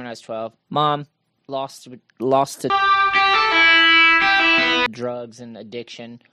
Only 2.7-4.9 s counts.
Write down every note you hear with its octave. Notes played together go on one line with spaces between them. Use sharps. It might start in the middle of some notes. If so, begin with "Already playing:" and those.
Already playing: G4
G4
A4
E4
G4
E4
B3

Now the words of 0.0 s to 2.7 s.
when I was 12. Mom lost to, lost to